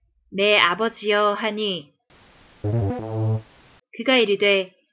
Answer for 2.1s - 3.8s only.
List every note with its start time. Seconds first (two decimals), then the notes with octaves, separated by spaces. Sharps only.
2.64 G#2
2.73 A#2
2.81 G2
2.90 B3
2.99 A2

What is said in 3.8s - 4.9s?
그가 이르되